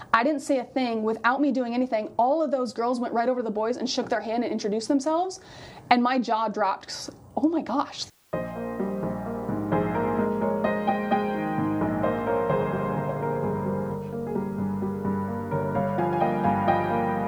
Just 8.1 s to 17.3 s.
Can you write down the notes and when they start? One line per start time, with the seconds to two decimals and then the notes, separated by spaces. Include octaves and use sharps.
8.33 A#1 C5 D#5
8.56 A#3
8.80 G3
9.03 A#1
9.26 A#3
9.49 G#2
9.72 A#1 G#4 C5
9.95 A#3 A#4
10.18 G#3 A#4
10.41 G#3 A#4 C#5
10.64 G#3 C5 D#5
10.87 G#3 D#5 G5
11.11 G#3 D#5 G5
11.34 D#3
11.58 G#2
11.81 A#1
12.03 A#3 C5 D#5
12.27 A#3 A#4 C#5
12.50 G1 G#4 C5
12.73 G3
12.96 G1 A#4
13.09 C5
13.20 A#3 A#4
13.43 G2 G#4
13.65 G3 A#4
13.89 G1 A#4
14.12 A#3
14.27 G#4
14.35 G3 A#4
14.58 G2
14.82 G3
15.05 G2
15.28 A#3
15.51 G1 A#4 C#5
15.75 G2 C#5 F5
15.98 F3 F5 G#5
16.13 G#5
16.20 A#3 D#5 G5
16.44 G2 F5 G#5
16.67 F3 D#5 G5
16.90 A#3